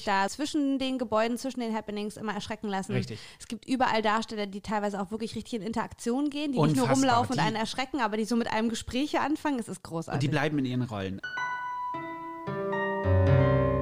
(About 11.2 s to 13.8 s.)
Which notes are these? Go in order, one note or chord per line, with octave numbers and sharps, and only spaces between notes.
F#6
B5
E4
G3
A#5
F#2
C2
C6